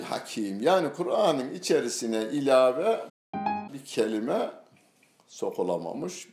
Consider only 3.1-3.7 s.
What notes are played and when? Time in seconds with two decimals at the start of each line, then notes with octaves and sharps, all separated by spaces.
3.33 G#3 G5
3.46 G#5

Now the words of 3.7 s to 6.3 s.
bir kelime sokulamamış.